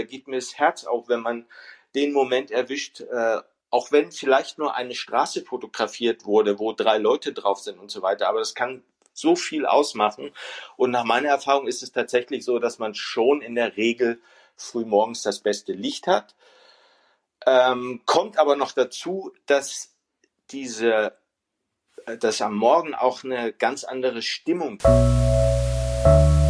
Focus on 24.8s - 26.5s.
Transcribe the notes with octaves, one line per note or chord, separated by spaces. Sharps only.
B1 B2 C#5 E5
D2 D3 C#5 E5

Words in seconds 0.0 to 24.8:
geht mir das Herz auf, wenn man den Moment erwischt, äh, auch wenn vielleicht nur eine Straße fotografiert wurde, wo drei Leute drauf sind und so weiter, aber das kann so viel ausmachen. Und nach meiner Erfahrung ist es tatsächlich so, dass man schon in der Regel früh morgens das beste Licht hat. Ähm, kommt aber noch dazu, dass diese äh, dass am Morgen auch eine ganz andere Stimmung